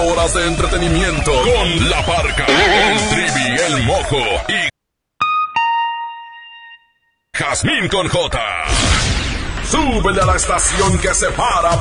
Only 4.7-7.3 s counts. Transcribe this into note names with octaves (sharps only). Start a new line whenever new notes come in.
D#6
A#5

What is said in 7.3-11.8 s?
Jazmín con J. Súbele a la estación que se para